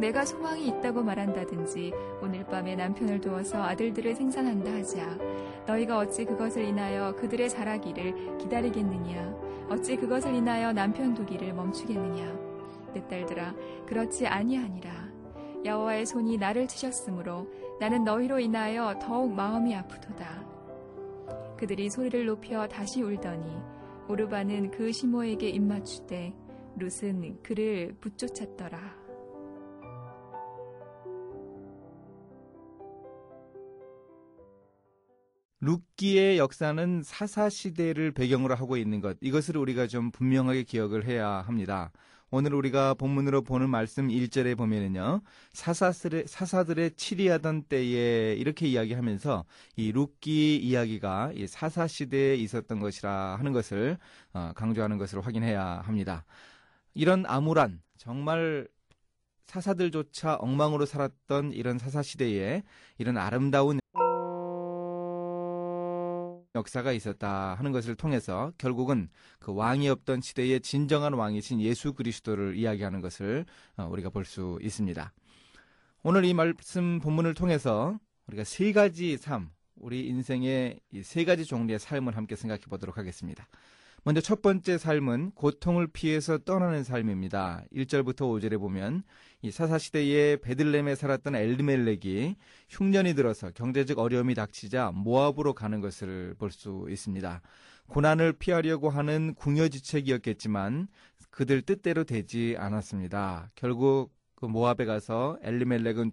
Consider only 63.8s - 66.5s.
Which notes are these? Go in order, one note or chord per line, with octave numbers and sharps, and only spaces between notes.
F3 B4 A#5 B5